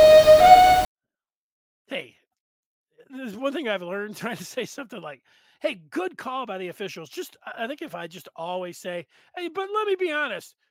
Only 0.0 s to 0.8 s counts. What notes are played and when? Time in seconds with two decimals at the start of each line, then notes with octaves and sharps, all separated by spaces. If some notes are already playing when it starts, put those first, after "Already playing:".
Already playing: D#5
0.43 F#5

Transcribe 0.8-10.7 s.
hey, there's one thing I've learned trying to say something like, "Hey, good call by the officials." Just, I think if I just always say, "Hey," but let me be honest,